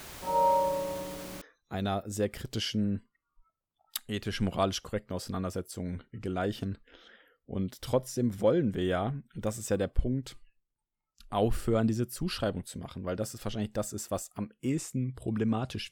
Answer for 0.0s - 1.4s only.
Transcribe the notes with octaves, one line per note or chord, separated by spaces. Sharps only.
D3 D#3 F#3